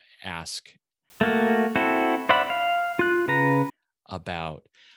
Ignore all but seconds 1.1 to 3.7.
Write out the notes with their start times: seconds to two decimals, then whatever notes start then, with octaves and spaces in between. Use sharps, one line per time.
1.21 A3 A#3 F#4
1.76 C4 E4 F#4 A4
2.29 C5 D5 E5 F#5 B5
2.50 F5
2.99 F4 F#6
3.28 C#3 B4 A#5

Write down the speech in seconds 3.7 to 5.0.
about